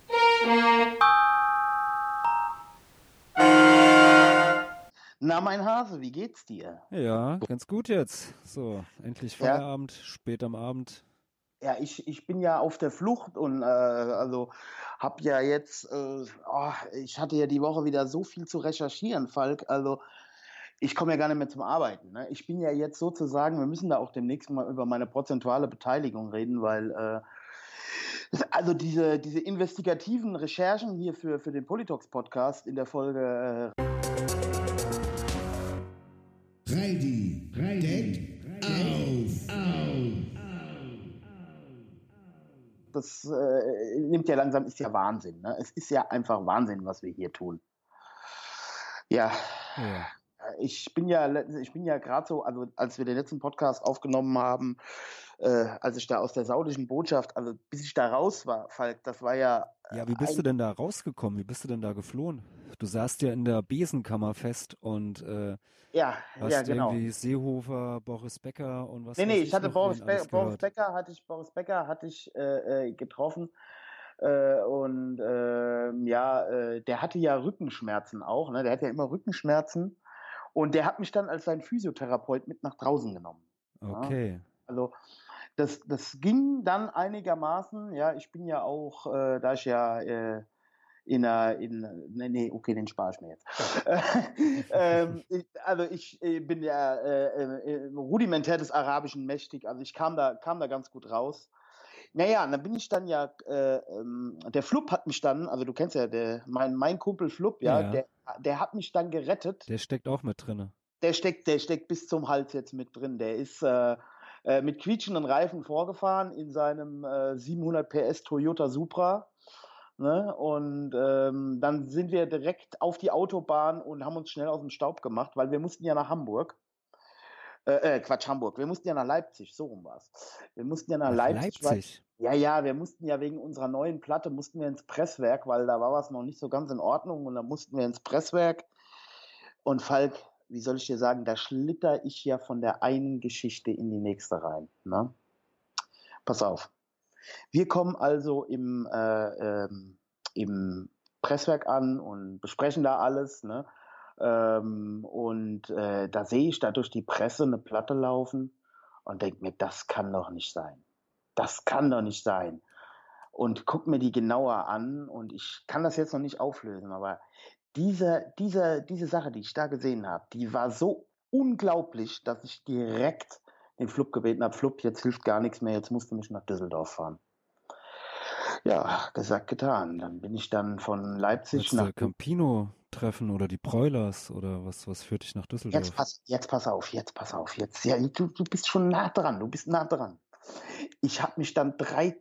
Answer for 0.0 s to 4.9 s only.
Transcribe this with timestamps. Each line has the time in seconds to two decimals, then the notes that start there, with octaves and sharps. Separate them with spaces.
0.13 A#4
0.48 A#3
1.01 G#5 C#6 D#6 E6 G6
2.25 A#5
3.37 D#3 F3 D#4 F5 F#5